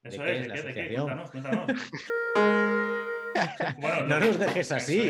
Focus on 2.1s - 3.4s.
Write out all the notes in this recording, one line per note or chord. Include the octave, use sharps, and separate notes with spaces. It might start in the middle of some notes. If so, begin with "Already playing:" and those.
Already playing: A#4
G#3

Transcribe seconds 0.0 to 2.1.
Eso ¿De es, qué ¿de, es qué, ¿de qué? Cuéntanos, cuéntanos.